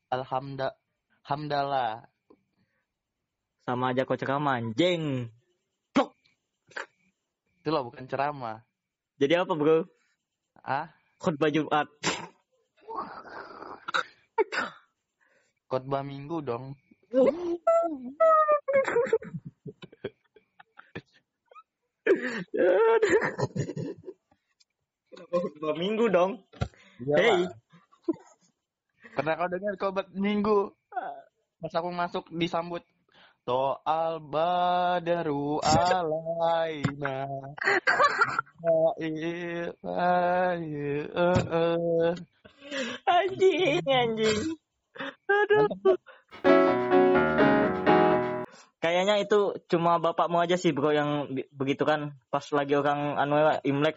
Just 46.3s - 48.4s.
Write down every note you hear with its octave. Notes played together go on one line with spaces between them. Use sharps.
F#3 C#4 E4
B2
F#3 C#4 F#4
D#2
C#3 G#3 D#4
F#2
E3 G#3 D#4 F#4
B2